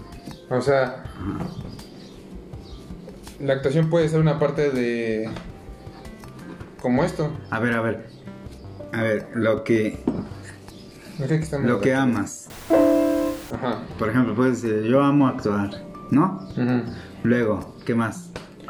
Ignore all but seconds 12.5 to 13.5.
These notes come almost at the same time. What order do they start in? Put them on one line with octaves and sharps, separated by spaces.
E4 C5 D4